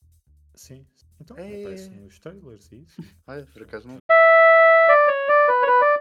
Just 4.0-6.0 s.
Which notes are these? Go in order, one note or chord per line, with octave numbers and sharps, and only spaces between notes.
E5
D5
C#5
D5
B4
C#5
B4
D5